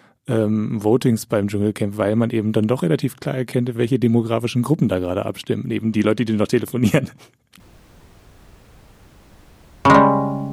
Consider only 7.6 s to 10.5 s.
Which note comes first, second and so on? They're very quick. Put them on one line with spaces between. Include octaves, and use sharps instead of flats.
C#3 G#3 G3